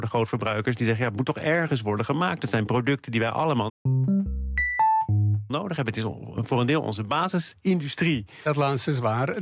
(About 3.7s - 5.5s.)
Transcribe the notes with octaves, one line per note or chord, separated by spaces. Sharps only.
C3
G3
C2
B6
A5
G#2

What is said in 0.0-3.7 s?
de Grootverbruikers. Die zeggen, ja, het moet toch ergens worden gemaakt. Het zijn producten die wij allemaal